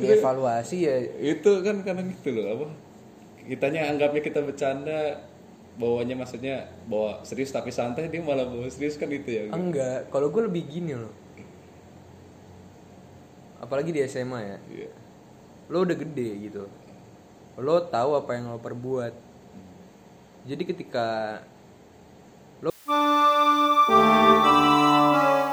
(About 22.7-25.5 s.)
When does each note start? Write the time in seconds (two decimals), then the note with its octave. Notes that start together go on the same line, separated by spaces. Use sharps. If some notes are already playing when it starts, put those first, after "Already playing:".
22.88 D4 D6
23.89 D#2 A3 G4
24.43 D3 B5 E6
25.11 C#4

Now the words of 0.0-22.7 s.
dievaluasi ya. Itu kan kadang gitu loh apa? Kitanya anggapnya kita bercanda bawanya maksudnya bawa serius tapi santai dia malah bawa serius kan itu ya? Enggak kalau gue lebih gini loh. Apalagi di SMA ya. Iya. lo udah gede gitu. Lo tahu apa yang lo perbuat. Jadi ketika lo